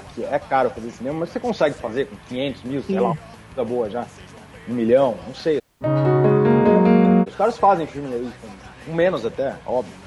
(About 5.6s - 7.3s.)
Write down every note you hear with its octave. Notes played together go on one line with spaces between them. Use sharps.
C#3 D#4
F#4
G#3
A#3
F#3 G#3
G#3
A#3
A#3